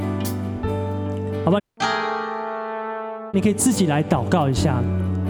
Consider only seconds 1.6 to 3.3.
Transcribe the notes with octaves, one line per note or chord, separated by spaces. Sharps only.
A3 G4 G#4 A#4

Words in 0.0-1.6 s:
好吧？